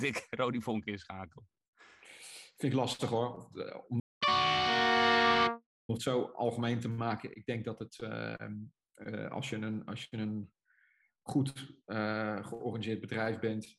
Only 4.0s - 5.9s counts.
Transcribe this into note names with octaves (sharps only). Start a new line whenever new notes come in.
F#4 D5 C#6
A#3